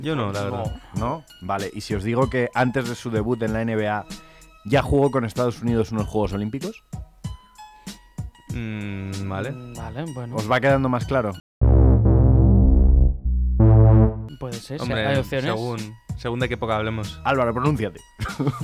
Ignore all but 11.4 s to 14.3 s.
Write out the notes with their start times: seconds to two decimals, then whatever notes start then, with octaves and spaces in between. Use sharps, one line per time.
11.61 C2 A2
12.05 C2
12.64 E1
13.25 B1
13.60 A2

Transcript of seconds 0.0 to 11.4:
Yo no, la verdad. ¿No? Vale, y si os digo que antes de su debut en la NBA ya jugó con Estados Unidos unos Juegos Olímpicos, Mm, vale. Mm, Vale, bueno. ¿os va quedando más claro?